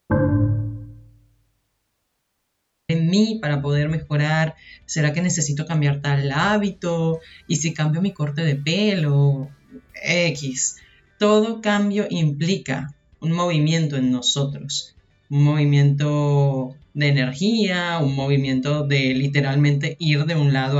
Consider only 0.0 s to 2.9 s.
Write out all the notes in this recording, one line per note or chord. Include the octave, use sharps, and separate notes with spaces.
G1 A2 D4 C5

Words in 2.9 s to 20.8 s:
en mí para poder mejorar? ¿Será que necesito cambiar tal hábito? ¿Y si cambio mi corte de pelo? X. Todo cambio implica un movimiento en nosotros, un movimiento de energía, un movimiento de literalmente ir de un lado